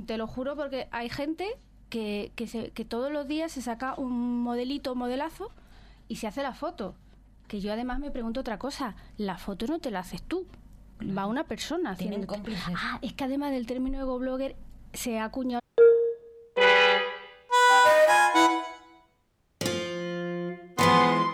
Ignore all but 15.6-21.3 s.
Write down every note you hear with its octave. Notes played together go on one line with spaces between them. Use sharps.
A#4
G3 G#4 B4
B4
G5
D#5
F4 G#5 B5
E4 B4 F#5
F3 F4
E3 F3 G#3 B3 C6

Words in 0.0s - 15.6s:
te lo juro, porque hay gente que, que, se- que todos los días se saca un modelito o modelazo y se hace la foto. Que yo además me pregunto otra cosa, la foto no te la haces tú, va una persona Tienen haciendo. cómplices. Ah, es que además del término ego blogger se ha acuñado